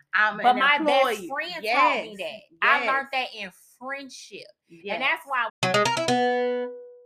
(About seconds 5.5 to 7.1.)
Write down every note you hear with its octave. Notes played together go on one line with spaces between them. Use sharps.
F#3
G#3
A#4
E4
B3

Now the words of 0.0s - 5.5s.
I'm But an my employee. best friend taught me Yes, that. I learned that in friendship. yes. And that's why